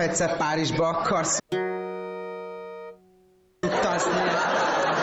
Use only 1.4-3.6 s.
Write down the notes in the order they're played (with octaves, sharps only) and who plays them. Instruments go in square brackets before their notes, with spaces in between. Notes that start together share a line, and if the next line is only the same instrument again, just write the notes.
[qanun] F#3 [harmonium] A#4 D#5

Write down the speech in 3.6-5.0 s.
utazni.